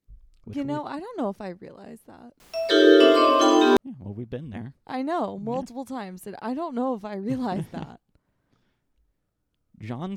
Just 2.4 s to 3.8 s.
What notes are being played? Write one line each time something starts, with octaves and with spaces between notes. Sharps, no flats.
E5
D#4 F4 G4 A4 A#4 C#5
C4 D4 C5 E5
C#5 D#5 C6 D6
D#4 F4 A4 G5 B5 C6
B3 G4